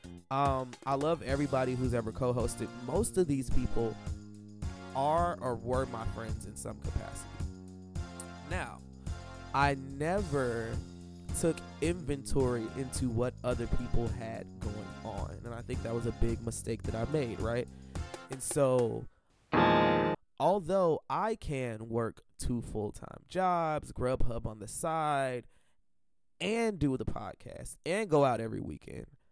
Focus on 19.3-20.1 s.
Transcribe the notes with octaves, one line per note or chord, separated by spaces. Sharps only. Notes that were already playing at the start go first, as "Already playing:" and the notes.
E2 A#2 D#3 F3 G#3 A5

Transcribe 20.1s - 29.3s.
although I can work two full time jobs, Grubhub on the side, and do the podcast and go out every weekend,